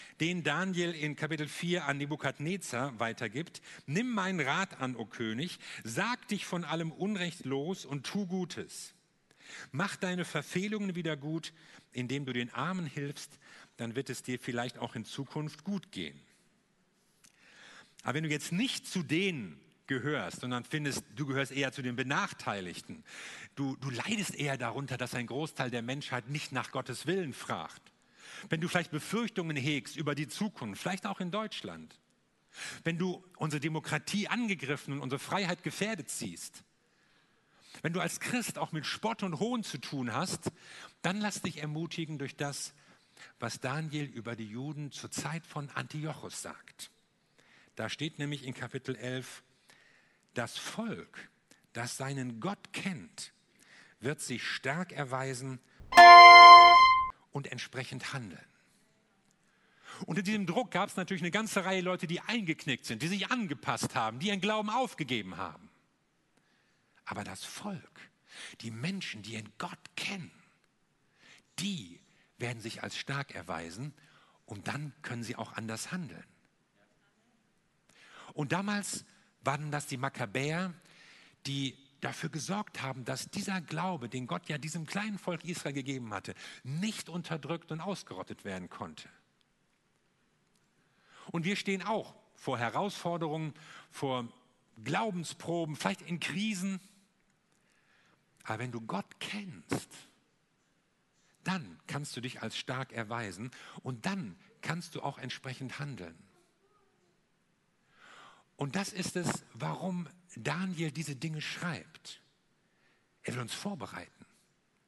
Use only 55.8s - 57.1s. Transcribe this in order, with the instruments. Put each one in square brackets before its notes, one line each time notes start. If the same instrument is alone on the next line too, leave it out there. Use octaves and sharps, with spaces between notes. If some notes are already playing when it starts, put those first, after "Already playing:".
[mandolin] F4 A#4 [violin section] C6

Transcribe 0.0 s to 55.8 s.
den Daniel in Kapitel 4 an Nebukadnezar weitergibt. Nimm meinen Rat an, o König, sag dich von allem Unrecht los und tu Gutes. Mach deine Verfehlungen wieder gut, indem du den Armen hilfst, dann wird es dir vielleicht auch in Zukunft gut gehen. Aber wenn du jetzt nicht zu denen gehörst, sondern findest, du gehörst eher zu den Benachteiligten, du, du leidest eher darunter, dass ein Großteil der Menschheit nicht nach Gottes Willen fragt, wenn du vielleicht Befürchtungen hegst über die Zukunft, vielleicht auch in Deutschland, wenn du unsere Demokratie angegriffen und unsere Freiheit gefährdet siehst, wenn du als Christ auch mit Spott und Hohn zu tun hast, dann lass dich ermutigen durch das, was Daniel über die Juden zur Zeit von Antiochus sagt. Da steht nämlich in Kapitel 11, das Volk, das seinen Gott kennt, wird sich stark erweisen